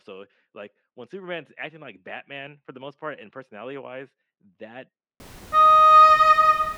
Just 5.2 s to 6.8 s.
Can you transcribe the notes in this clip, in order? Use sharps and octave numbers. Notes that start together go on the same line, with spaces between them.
D#5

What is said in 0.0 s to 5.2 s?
So, like when Superman's acting like Batman for the most part, and personality wise, that